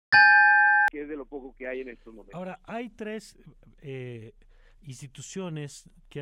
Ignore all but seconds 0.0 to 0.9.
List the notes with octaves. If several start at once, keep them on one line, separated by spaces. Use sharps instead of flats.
G#5 G6 A6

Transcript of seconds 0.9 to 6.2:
que es de lo poco que hay en estos momentos. Ahora, hay tres eh, instituciones que